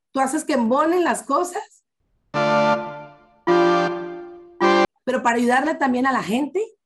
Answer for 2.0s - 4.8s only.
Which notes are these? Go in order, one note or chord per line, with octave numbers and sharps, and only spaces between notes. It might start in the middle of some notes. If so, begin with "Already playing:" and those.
D3 A3 F4 D5
F3 D4 F4 G4
G3 D4 F4 G4 C5